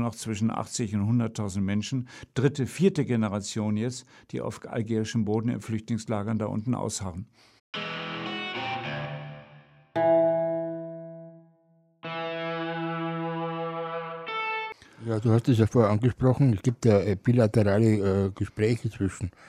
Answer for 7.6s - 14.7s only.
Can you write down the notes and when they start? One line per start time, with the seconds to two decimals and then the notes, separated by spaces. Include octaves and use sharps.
7.75 E3 G#3
8.26 F#4
8.54 A#2 C4
8.85 D2
9.96 E3
12.05 E3
14.28 A4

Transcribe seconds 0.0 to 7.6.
noch zwischen 80 und 100.000 Menschen, dritte, vierte Generation jetzt, die auf algerischem Boden in Flüchtlingslagern da unten ausharren.